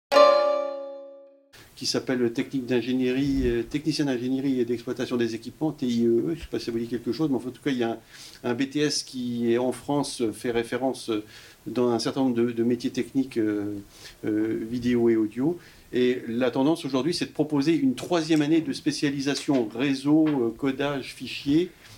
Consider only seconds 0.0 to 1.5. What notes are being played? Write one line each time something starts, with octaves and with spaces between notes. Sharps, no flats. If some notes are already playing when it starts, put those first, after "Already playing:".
C#4 F4 D5